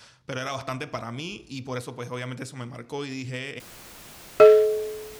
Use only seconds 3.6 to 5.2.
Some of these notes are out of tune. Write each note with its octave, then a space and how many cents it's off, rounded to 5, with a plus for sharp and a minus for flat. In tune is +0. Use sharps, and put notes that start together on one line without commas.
A4 -40 D#5 +20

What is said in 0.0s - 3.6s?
pero era bastante para mí y por eso pues obviamente eso me marcó y dije